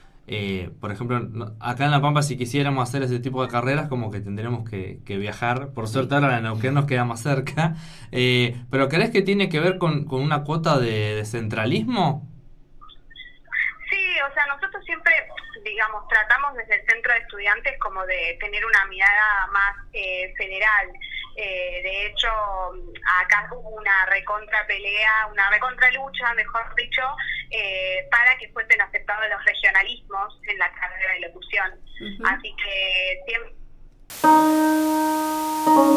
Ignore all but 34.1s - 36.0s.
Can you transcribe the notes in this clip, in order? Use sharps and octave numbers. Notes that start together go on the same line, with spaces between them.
D#4
D#4
C#4